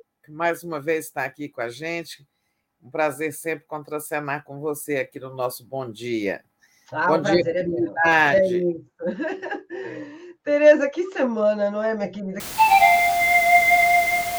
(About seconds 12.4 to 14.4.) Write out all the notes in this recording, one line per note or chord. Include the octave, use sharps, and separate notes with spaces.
A5
G5
F5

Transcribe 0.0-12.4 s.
que mais uma vez está aqui com a gente. Um prazer sempre contracenar com você aqui no nosso Bom Dia. Ah, Bom dia, é. É Tereza, que semana, não é, minha querida?